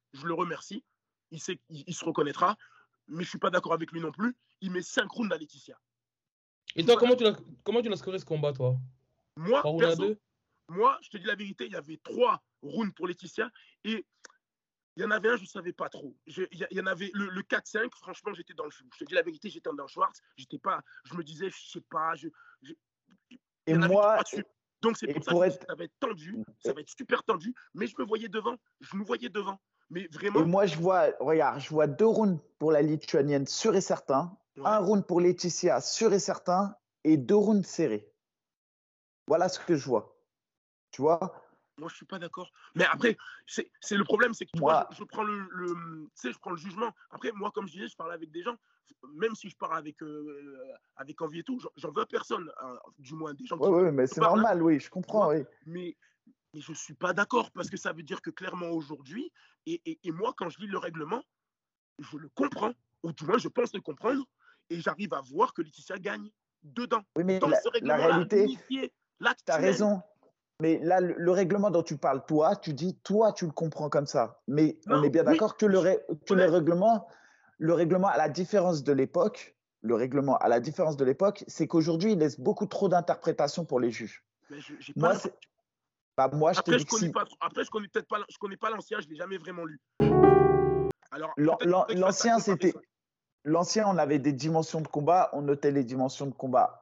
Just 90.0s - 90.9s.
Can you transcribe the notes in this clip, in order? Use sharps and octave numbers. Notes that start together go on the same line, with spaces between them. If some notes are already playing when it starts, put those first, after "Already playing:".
Already playing: D2 C#3 E3
F#4
G4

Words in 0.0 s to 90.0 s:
Je le remercie. Il, sait, il, se reconnaîtra. Mais je suis pas d'accord avec lui non plus. Il met cinq rounds à Laetitia. Et toi, comment tu, l'as, comment tu l'as scoré ce combat, toi? Moi, perso, moi, je te dis la vérité, il y avait trois rounds pour Laetitia et il y en avait un, je ne savais pas trop. Il y, en avait le, 4-5, franchement, j'étais dans le flou. Je te dis la vérité, j'étais dans Schwartz. J'étais pas, je me disais, je sais pas. Je, et moi, donc c'est pour ça que ça va être tendu, ça va être super tendu, mais je me voyais devant, je nous voyais devant. Mais vraiment. Et moi, je vois, regarde, je vois deux rounds pour la lituanienne, sûr et certain. Un round pour Laetitia, sûr et certain. Et deux rounds serrés. Voilà ce que je vois. Tu vois? Moi, je suis pas d'accord. Mais après, c'est le problème, c'est que moi, je, prends le, le je prends le jugement. Après, moi, comme je disais, je parle avec des gens. Même si je parle avec, euh, avec envie et tout, j'en veux à personne. Hein, du moins, des gens Oui, oui, mais c'est normal, oui, je comprends. Oui. Mais, mais je suis pas d'accord parce que ça veut dire que clairement aujourd'hui, et, et, et, moi, quand je lis le règlement, je le comprends, ou du moins, je pense le comprendre, et j'arrive à voir que Laetitia gagne dedans. Oui, mais Dans la, ce règlement, la réalité, tu as raison. Mais là, le, règlement dont tu parles, toi, tu dis, toi, tu le comprends comme ça. Mais on est bien d'accord que, le, le règlement, le règlement, à la différence de l'époque, le règlement, à la différence de l'époque, c'est qu'aujourd'hui, il laisse beaucoup trop d'interprétations pour les juges. Mais je, moi, bah, moi, je après, je connais pas, après, je connais peut-être pas, je connais pas l'ancien, je l'ai jamais vraiment lu.